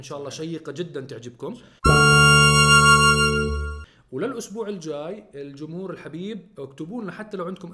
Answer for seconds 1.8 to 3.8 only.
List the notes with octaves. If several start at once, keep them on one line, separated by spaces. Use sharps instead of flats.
D2 D3 C#6 F6